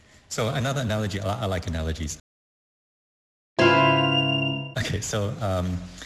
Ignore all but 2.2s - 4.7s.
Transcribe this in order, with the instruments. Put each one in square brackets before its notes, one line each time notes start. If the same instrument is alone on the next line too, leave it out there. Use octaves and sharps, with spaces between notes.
[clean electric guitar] G#2 C#3 [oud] E4 F4 [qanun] B4 C5 [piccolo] F7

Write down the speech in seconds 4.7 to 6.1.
Okay, so um,